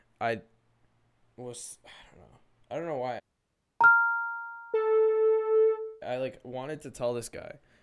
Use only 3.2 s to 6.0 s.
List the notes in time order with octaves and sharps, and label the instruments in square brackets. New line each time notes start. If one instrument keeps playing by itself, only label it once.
[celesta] A#5 F6
[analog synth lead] A4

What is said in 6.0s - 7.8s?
I like wanted to tell this guy